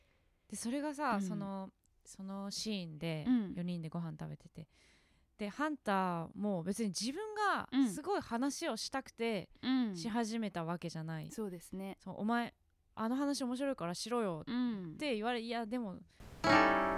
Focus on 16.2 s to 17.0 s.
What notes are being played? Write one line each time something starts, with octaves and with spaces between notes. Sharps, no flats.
G3 C#4 D#4 E4 A4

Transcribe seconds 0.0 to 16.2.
でそれがさ、うん。そのそのシーンでうん。4人でご飯食べてて、でハンターも別に自分がうん。すごい話をしたくてうん。し始めたわけじゃない、そうですね。そうお前あの話面白いからしろようん、って言われいやでも